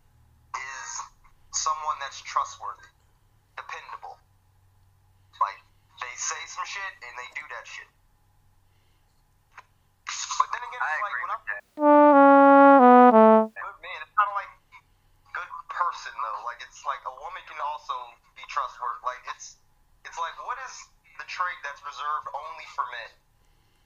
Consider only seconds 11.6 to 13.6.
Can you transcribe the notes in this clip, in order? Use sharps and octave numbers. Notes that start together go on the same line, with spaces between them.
D4
C#4
B3
A3